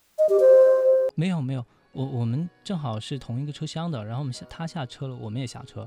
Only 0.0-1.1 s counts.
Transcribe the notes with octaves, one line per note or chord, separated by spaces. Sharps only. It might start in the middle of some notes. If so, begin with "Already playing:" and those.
D#5
G4
C5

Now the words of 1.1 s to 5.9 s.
没有没有，我我们正好是同一个车厢的，然后我们下他下车了，我们也下车。